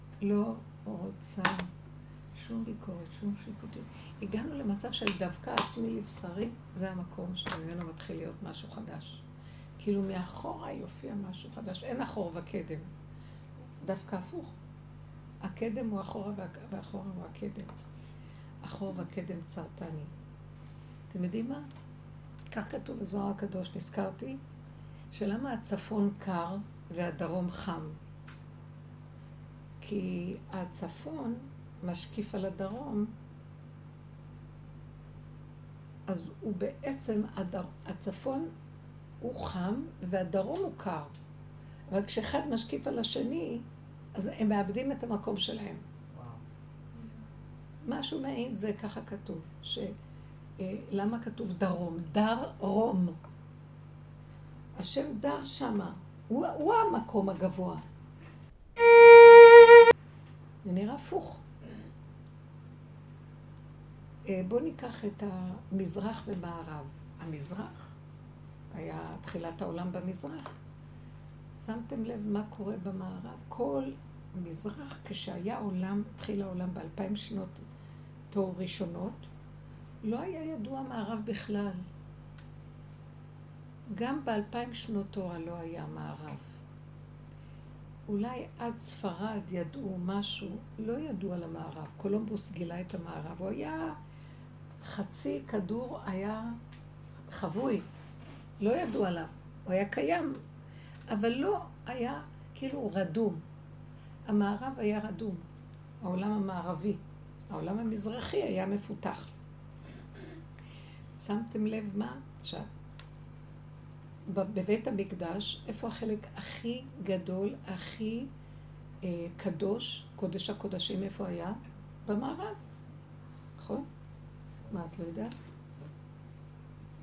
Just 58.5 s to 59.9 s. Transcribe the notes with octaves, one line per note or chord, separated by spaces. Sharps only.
A#4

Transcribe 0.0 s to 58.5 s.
לא רוצה שום ביקורת, שום שיפוטית. הגענו למצב של דווקא עצמי לבשרי, זה המקום שממנו מתחיל להיות משהו חדש. כאילו מאחורה יופיע משהו חדש, אין אחור וקדם. דווקא הפוך. הקדם הוא אחורה ואחורה הוא הקדם. אחור והקדם צרתני. אתם יודעים מה? כך כתוב בזוהר הקדוש, נזכרתי, שלמה הצפון קר והדרום חם? כי הצפון משקיף על הדרום, אז הוא בעצם, הדר, הצפון הוא חם והדרום הוא קר. אבל כשאחד משקיף על השני, אז הם מאבדים את המקום שלהם. משהו מעין זה ככה כתוב, ש... למה כתוב דרום? דר רום. השם דר שמה, הוא, הוא המקום הגבוה.